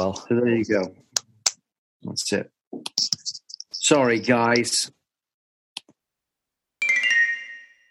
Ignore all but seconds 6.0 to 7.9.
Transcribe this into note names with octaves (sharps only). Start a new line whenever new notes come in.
D7
C7
B6
F7
A#6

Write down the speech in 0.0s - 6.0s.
well. So there you go. That's it. Sorry, guys,